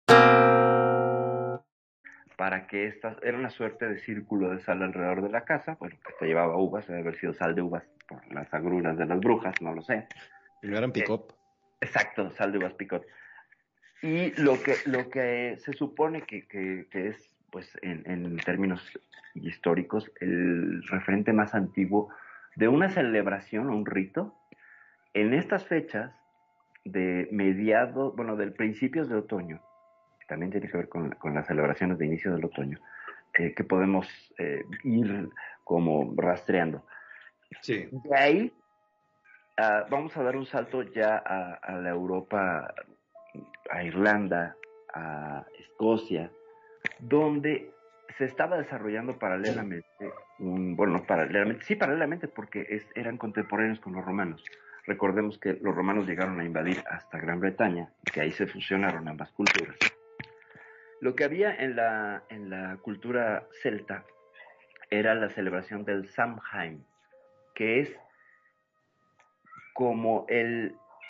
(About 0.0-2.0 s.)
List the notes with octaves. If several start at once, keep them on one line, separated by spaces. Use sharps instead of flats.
B2 A#3 C4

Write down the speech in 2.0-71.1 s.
para que esta era una suerte de círculo de sal alrededor de la casa, bueno, que te llevaba uvas, debe haber sido sal de uvas por las agruras de las brujas, no lo sé. Y no eran picot. exacto, sal de uvas picot. Y lo que, lo que se supone que, que, que es, pues, en, en, términos históricos, el referente más antiguo de una celebración o un rito, en estas fechas de mediados, bueno, del principios de otoño, también tiene que ver con, con las celebraciones de inicio del otoño, eh, que podemos eh, ir como rastreando. Sí. De ahí uh, vamos a dar un salto ya a, a, la Europa, a Irlanda, a Escocia, donde se estaba desarrollando paralelamente, un, bueno, paralelamente, sí, paralelamente, porque eran contemporáneos con los romanos. Recordemos que los romanos llegaron a invadir hasta Gran Bretaña, que ahí se fusionaron ambas culturas. Lo que había en la, en la cultura celta era la celebración del Samhain, que es como el...